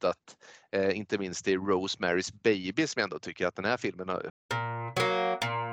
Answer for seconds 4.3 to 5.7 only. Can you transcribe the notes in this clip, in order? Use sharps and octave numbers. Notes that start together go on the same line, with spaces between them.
A#2
F#3 A#3
A#2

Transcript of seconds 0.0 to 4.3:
att eh, inte minst i Rosemary's Baby som jag ändå tycker att den här filmen har,